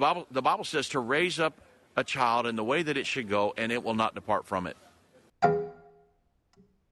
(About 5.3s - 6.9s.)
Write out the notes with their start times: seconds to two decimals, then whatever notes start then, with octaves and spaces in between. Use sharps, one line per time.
5.43 E2 F5 G5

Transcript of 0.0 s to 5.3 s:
Bible, the Bible says to raise up a child in the way that it should go, and it will not depart from it.